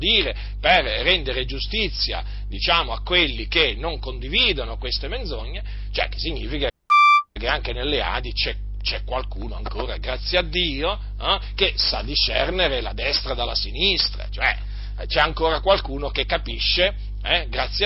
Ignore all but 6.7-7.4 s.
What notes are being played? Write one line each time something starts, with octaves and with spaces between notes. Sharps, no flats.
D6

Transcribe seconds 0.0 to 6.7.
dire per rendere giustizia, diciamo, a quelli che non condividono queste menzogne, cioè che significa